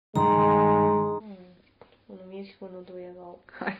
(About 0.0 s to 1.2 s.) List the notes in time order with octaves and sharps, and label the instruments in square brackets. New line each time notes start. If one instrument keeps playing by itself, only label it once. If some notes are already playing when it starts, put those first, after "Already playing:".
[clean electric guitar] G2 D#3 [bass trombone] G#3 [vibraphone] A#5 C6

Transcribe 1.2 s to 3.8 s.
うん。このみゆきくんのドヤ顔はい。